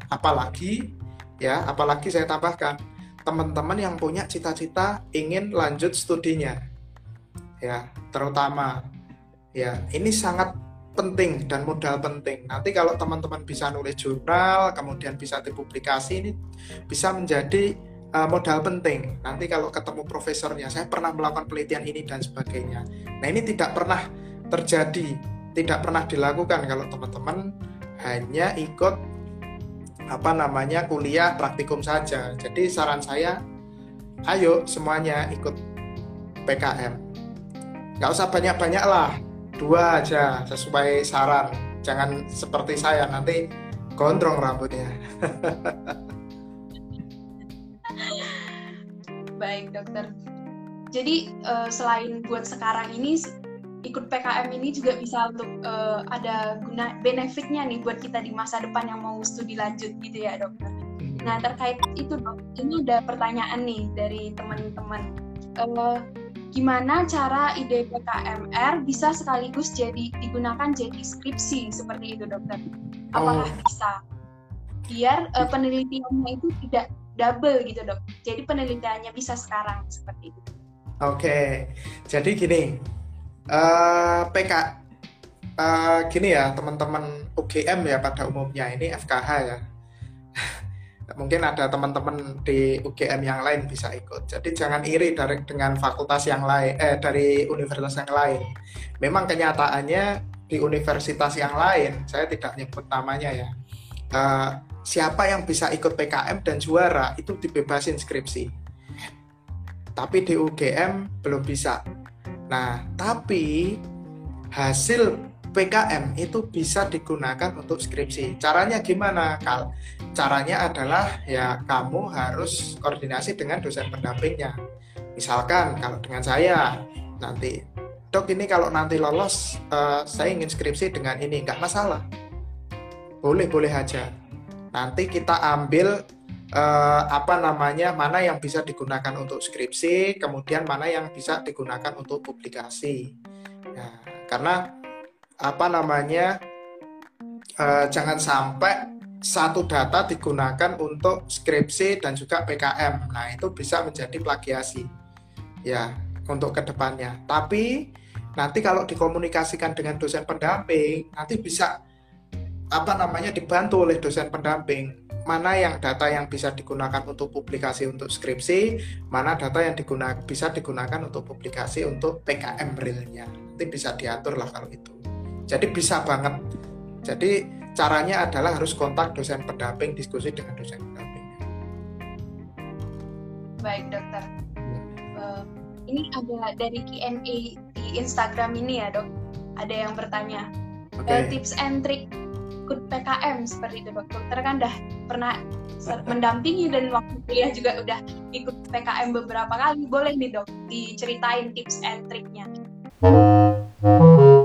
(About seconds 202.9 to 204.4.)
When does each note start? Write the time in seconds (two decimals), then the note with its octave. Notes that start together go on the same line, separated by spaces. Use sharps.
203.03 F#2
203.11 G#2
203.81 G#2
203.99 E3
204.17 C#3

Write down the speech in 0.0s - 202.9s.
Apalagi ya, apalagi saya tambahkan teman-teman yang punya cita-cita ingin lanjut studinya ya terutama ya ini sangat penting dan modal penting nanti kalau teman-teman bisa nulis jurnal kemudian bisa dipublikasi ini bisa menjadi uh, modal penting. Nanti kalau ketemu profesornya saya pernah melakukan penelitian ini dan sebagainya. Nah ini tidak pernah terjadi tidak pernah dilakukan kalau teman-teman hanya ikut apa namanya kuliah praktikum saja. Jadi saran saya ayo semuanya ikut PKM nggak usah banyak-banyak lah dua aja sesuai saran. Jangan seperti saya nanti gondrong rambutnya baik dokter jadi uh, selain buat sekarang ini ikut PKM ini juga bisa untuk uh, ada guna benefitnya nih buat kita di masa depan yang mau studi lanjut gitu ya dokter. Hmm. Nah terkait itu dok, ini ada pertanyaan nih dari teman-teman. Uh, gimana cara ide PKMR bisa sekaligus jadi digunakan jadi skripsi seperti itu dokter? Apakah oh. bisa? Biar uh, penelitiannya itu tidak double gitu dok. Jadi penelitiannya bisa sekarang seperti itu. Oke, jadi gini, uh, eh, PK uh, eh, gini ya teman-teman UGM ya pada umumnya ini FKH ya mungkin ada teman-teman di UGM yang lain bisa ikut. Jadi jangan iri dari dengan fakultas yang lain eh dari universitas yang lain. Memang kenyataannya di universitas yang lain, saya tidak nyebut namanya ya. Uh, siapa yang bisa ikut PKM dan juara itu dibebasin skripsi. Tapi di UGM belum bisa. Nah, tapi hasil PKM itu bisa digunakan untuk skripsi. Caranya gimana, Kal? Caranya adalah ya kamu harus koordinasi dengan dosen pendampingnya. Misalkan kalau dengan saya nanti, dok ini kalau nanti lolos, uh, saya ingin skripsi dengan ini, nggak masalah. Boleh-boleh aja. Nanti kita ambil uh, apa namanya mana yang bisa digunakan untuk skripsi, kemudian mana yang bisa digunakan untuk publikasi. Nah, karena apa namanya uh, jangan sampai satu data digunakan untuk skripsi dan juga PKM. Nah, itu bisa menjadi plagiasi. Ya, untuk ke depannya. Tapi nanti kalau dikomunikasikan dengan dosen pendamping, nanti bisa apa namanya dibantu oleh dosen pendamping. Mana yang data yang bisa digunakan untuk publikasi untuk skripsi, mana data yang digunakan bisa digunakan untuk publikasi untuk PKM realnya. Nanti bisa diatur lah kalau itu. Jadi bisa banget. Jadi caranya adalah harus kontak dosen pendamping, diskusi dengan dosen pendamping. Baik dokter. Uh, ini ada dari Q&A di Instagram ini ya dok. Ada yang bertanya okay. uh, tips and trick ikut PKM seperti itu dok. Dokter kan udah pernah mendampingi dan waktu kuliah juga udah ikut PKM beberapa kali. Boleh nih dok diceritain tips and triknya.